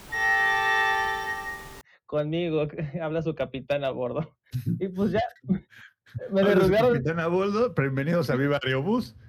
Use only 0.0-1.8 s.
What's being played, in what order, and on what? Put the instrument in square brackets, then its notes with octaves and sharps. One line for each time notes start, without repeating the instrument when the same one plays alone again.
[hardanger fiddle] G4 A4 [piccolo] A#6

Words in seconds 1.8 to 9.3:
conmigo, habla su capitán a bordo. Y pues ya, me derrubaron. Capitán a bordo, bienvenidos a Viva Aerobús.